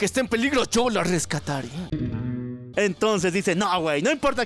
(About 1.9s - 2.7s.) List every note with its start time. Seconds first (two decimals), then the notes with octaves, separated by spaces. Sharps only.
1.92 D#3
1.99 B2
2.06 G#2
2.12 A2
2.19 B2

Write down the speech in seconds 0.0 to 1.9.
esté en peligro, yo la rescataría.